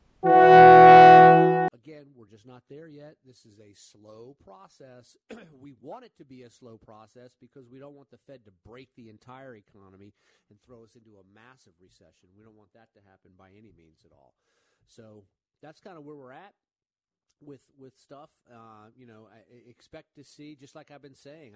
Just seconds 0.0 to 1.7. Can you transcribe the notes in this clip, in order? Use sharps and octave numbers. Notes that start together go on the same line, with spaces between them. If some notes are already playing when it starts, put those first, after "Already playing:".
E3 F#4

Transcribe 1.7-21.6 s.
Again, we're just not there yet. This is a slow process. we want it to be a slow process because we don't want the Fed to break the entire economy and throw us into a massive recession. We don't want that to happen by any means at all. So that's kind of where we're at with with stuff. Uh, you know, I, I expect to see just like I've been saying.